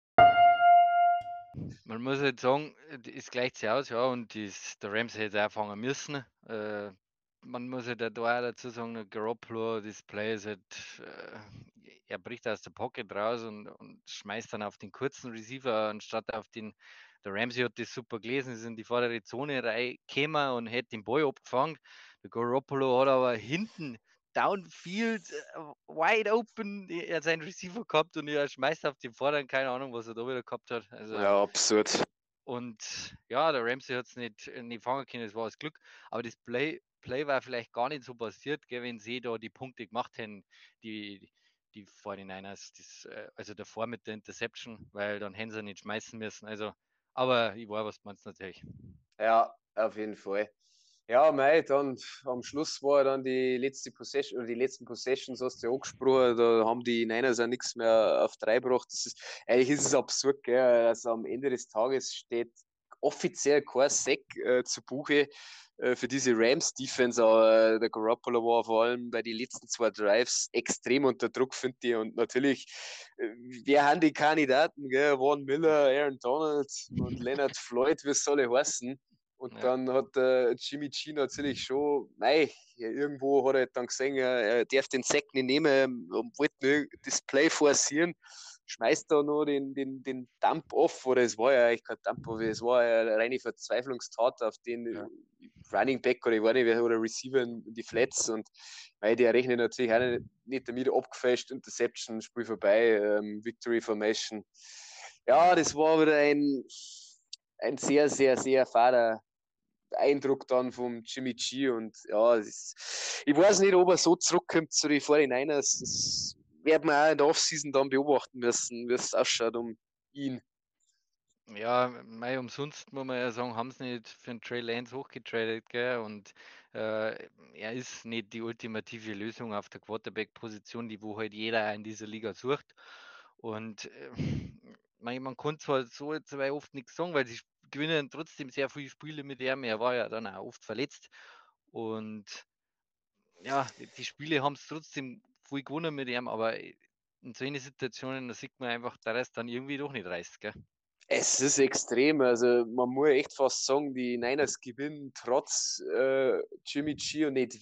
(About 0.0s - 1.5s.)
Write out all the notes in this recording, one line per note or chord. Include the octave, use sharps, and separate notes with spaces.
F5